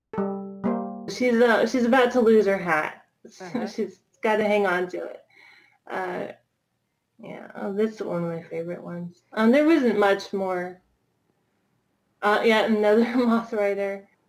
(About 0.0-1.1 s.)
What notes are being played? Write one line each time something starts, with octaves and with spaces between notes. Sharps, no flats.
G3 A4
G3 A#3 C5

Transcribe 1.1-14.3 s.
she's uh, she's about to lose her hat. Uh-huh. she's got to hang on to it. Uh, yeah, oh, this is one of my favorite ones. Um, there wasn't much more. Uh, yeah, another moth rider.